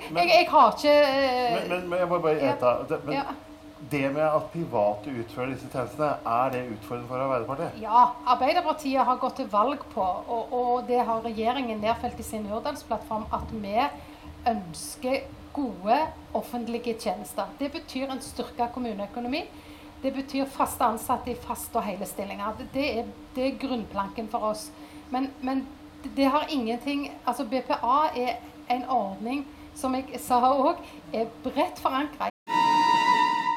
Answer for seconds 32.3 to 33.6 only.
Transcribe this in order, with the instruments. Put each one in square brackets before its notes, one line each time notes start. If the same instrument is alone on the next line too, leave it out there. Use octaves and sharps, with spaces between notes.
[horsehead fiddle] A#5 B5